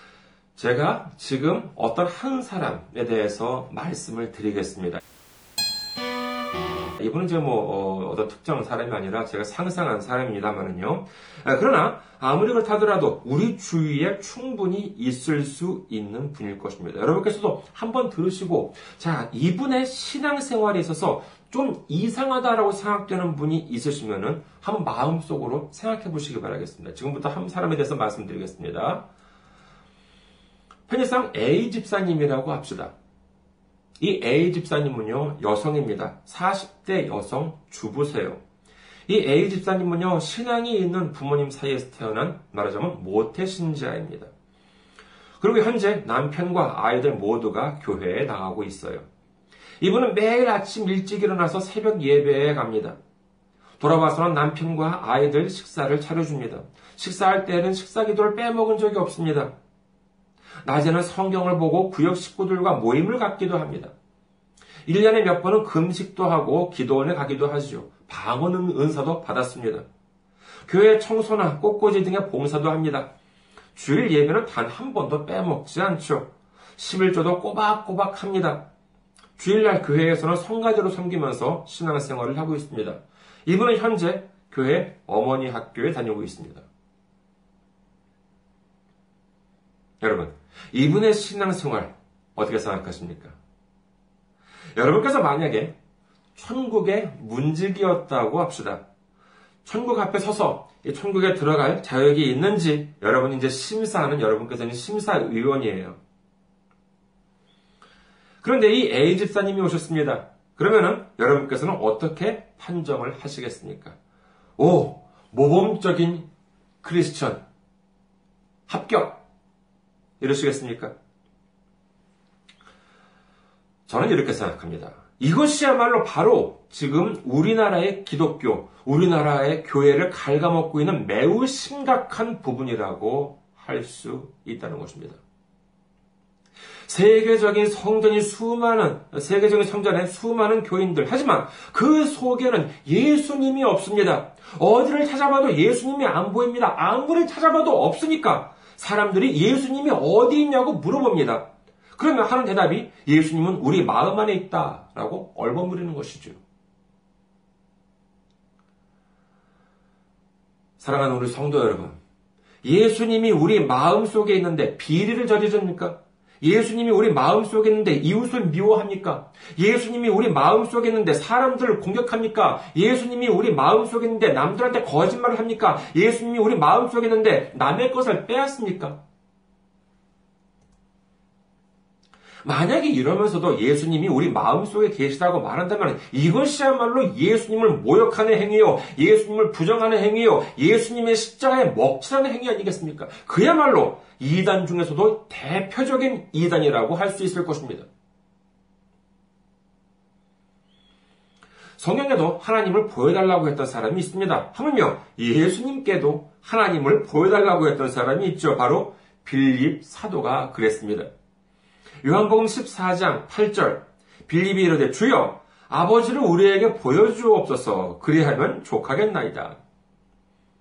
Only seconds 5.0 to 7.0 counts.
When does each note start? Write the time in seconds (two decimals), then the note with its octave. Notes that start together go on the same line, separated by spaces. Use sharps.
5.58 G#5
5.97 B3 B4 D5
6.54 E2 F3 E4 F#4